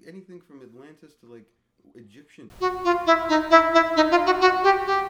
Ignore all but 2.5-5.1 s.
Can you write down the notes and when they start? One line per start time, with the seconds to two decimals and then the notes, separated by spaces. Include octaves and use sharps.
2.60 F#4
2.84 F4
3.06 E4
3.29 D#4
3.50 E4
3.73 E4
3.96 D#4
4.11 F4
4.26 F#4
4.40 F#4
4.63 G4
4.86 G4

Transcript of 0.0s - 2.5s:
anything from Atlantis to like Egyptian